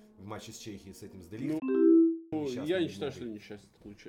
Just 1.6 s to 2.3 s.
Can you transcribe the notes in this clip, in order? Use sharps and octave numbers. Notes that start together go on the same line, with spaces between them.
C4
G4
E4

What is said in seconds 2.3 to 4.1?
Ну, я не считаю, что это несчастный случай.